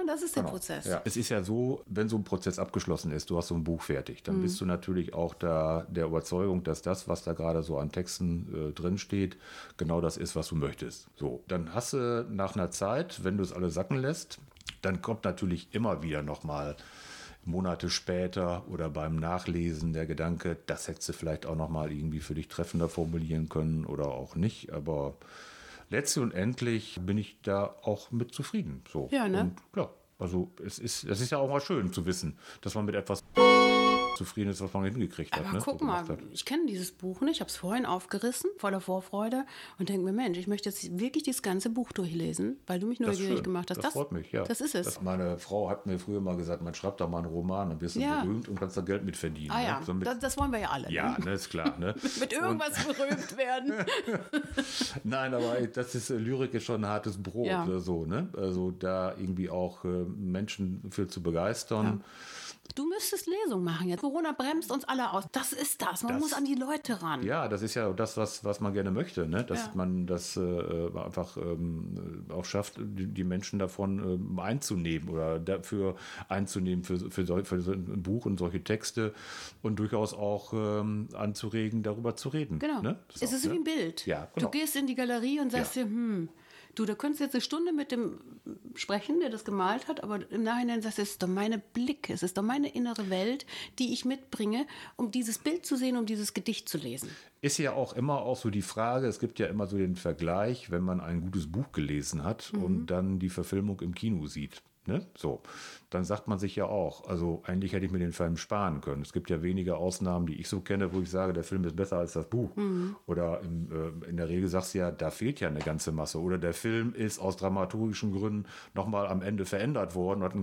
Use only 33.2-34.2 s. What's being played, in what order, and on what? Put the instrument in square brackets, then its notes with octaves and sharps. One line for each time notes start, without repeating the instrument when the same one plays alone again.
[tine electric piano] G#3 C4 A4 [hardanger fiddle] F#4 [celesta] B4 A#5 [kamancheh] C#6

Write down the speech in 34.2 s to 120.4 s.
zufrieden ist, was man hingekriegt hat. Aber ne? guck so mal, ich kenne dieses Buch nicht. Ich habe es vorhin aufgerissen, voller Vorfreude und denke mir, Mensch, ich möchte jetzt wirklich dieses ganze Buch durchlesen, weil du mich Das neugierig gemacht hast. Das, freut mich, ja. Das ist es. Das, meine Frau hat mir früher mal gesagt, man schreibt da mal einen Roman, dann wirst du Ja. berühmt und kannst da Geld mit verdienen. ah ja, ne? so mit, das, das wollen wir ja alle. ja, Ne? ne, ist klar. Ne? Mit irgendwas berühmt werden. Nein, aber das ist äh, Lyrik ist schon ein hartes Brot, Ja. äh, so, ne? Also da irgendwie auch äh, Menschen für zu begeistern. Du müsstest Lesung machen jetzt. Corona bremst uns alle aus. Das ist das. Man Das- muss an die Leute ran. Ja, das ist ja das, was, was man gerne möchte, ne? dass Ja. man das äh, einfach ähm, auch schafft, die, die Menschen davon ähm, einzunehmen oder dafür einzunehmen für, für, sol- für so ein Buch und solche Texte und durchaus auch ähm, anzuregen, darüber zu reden. Genau. Ne? Es So, ist ne? wie ein Bild. Ja, genau. Du gehst in die Galerie und sagst Ja. dir, hm, du, da könntest du jetzt eine Stunde mit dem sprechen, der das gemalt hat, aber im Nachhinein sagst du, es ist doch meine Blicke, es ist doch meine innere Welt, die ich mitbringe, um dieses Bild zu sehen, um dieses Gedicht zu lesen. Ist ja auch immer auch so die Frage, es gibt ja immer so den Vergleich, wenn man ein gutes Buch gelesen hat Mhm. und dann die Verfilmung im Kino sieht. Ne? So, dann sagt man sich ja auch, also eigentlich hätte ich mir den Film sparen können. Es gibt ja wenige Ausnahmen, die ich so kenne, wo ich sage, der Film ist besser als das Buch. Mhm. Oder im, äh, in der Regel sagst du ja, da fehlt ja eine ganze Masse. Oder der Film ist aus dramaturgischen Gründen nochmal am Ende verändert worden und hat ein